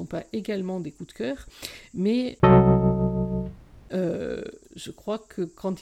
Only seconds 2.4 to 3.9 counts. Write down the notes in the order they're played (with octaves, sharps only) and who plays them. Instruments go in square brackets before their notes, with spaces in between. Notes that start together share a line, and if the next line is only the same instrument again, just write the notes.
[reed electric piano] C2 F#3 A4 D#5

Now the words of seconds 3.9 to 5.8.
euh, je crois que quand